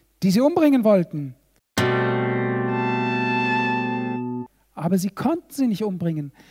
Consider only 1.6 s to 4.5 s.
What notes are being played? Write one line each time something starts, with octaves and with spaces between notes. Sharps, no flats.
B2 G3 A3 C4
A5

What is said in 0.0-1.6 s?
die sie umbringen wollten.